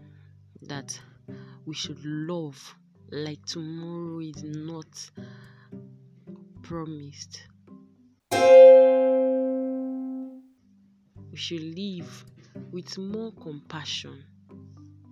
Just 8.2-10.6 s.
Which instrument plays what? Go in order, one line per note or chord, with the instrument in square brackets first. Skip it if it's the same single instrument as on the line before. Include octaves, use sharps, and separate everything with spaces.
[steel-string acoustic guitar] C4 C5 F5 G5 G#5